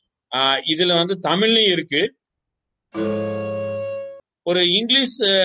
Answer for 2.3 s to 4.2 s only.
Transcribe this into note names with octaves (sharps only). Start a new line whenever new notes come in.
G#2 F3 E4 A4 C#5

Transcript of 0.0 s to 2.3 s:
ஆஹ், இதுல வந்து தமிழ்லயும் இருக்கு.